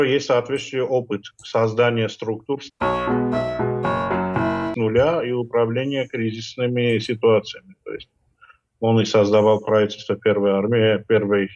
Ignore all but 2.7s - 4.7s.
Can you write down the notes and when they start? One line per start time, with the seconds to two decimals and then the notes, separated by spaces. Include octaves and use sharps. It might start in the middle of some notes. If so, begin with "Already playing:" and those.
2.81 B1 C#5
3.07 B2 G#3 B3
3.33 B1 E5
3.59 B2 G#3 B3
3.85 F#1 C#5
4.10 F#2 F#3
4.36 F#1 E4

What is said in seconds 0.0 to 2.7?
есть соответствующий опыт создания структур с